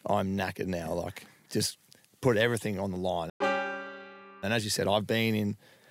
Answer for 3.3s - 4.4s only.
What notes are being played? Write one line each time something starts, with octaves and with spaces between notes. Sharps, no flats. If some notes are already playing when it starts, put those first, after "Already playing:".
G3 C#4 G4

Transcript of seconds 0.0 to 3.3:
I'm knackered now. Like, just put everything on the line.